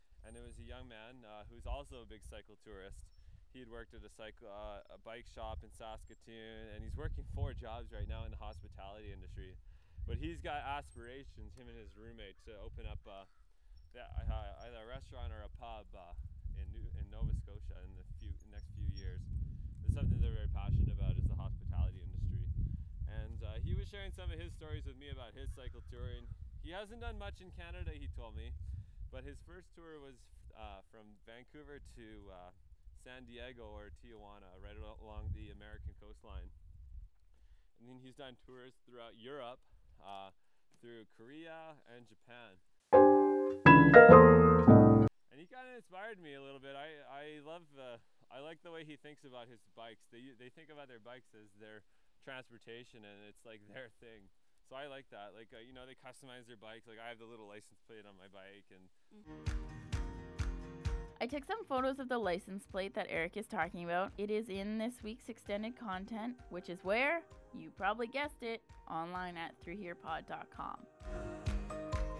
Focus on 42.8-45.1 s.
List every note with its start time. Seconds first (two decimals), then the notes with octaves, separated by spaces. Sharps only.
42.93 D4 G4 C5 G#5
43.65 C#2 D3 E3 B5 G#6 E7
43.94 A#4 B4 D#5 F5 F6 A#6
44.09 E2 A#3 A4 C5 C6 D#6
44.67 C2 A2 D4 D#5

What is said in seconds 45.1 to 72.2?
And he kind of inspired me a little bit. I, I love, uh, I like the way he thinks about his bikes. They, they think about their bikes as their transportation and it's like their thing. So I like that. Like, uh, you know, they customize their bikes. Like I have the little license plate on my bike and I took some photos of the license plate that Eric is talking about. It is in this week's extended content, which is where, you probably guessed it, online at throughherepod.com.